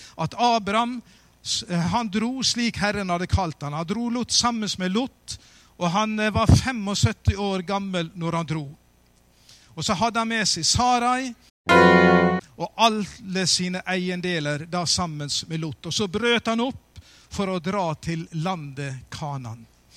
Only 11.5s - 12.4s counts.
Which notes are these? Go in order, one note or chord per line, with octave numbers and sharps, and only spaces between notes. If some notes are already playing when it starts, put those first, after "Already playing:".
F2 F#3 F4 F#4 B4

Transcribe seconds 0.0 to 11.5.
at Abraham han dro slik Herren hadde kalt han. Han dro Lot sammen med Lot, og han eh, var 75 år gammel når han dro. Og så hadde han med seg Sarai